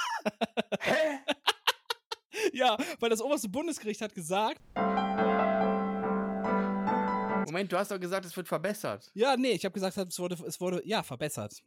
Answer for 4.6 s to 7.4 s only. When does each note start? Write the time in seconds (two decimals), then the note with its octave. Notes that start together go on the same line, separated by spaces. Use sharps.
4.76 A2 G3 C4 F5
4.97 G5
5.18 A2 G5
5.21 G3 C4
5.30 F5
5.39 E5
5.60 A2 G3 C4 G5
6.02 A2 G3 C4
6.44 A2 G3 B3 B5
6.87 A2 G3 B3 A5
7.08 B5
7.29 A2 G3 B5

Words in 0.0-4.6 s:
Hä? ja, weil das oberste Bundesgericht hat gesagt.